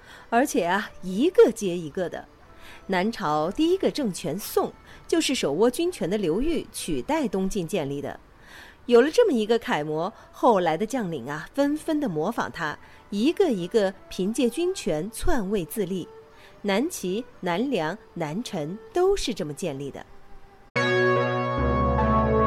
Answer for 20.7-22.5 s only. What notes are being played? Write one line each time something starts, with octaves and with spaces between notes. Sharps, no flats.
B2 C#5
B2
C#2
A3